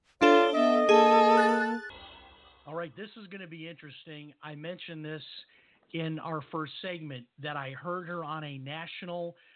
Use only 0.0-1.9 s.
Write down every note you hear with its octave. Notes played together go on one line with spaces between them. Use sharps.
D4 F4 A4 C#5 G7
B3 D#5 E5
A#3 G#4 A4
F#6 A6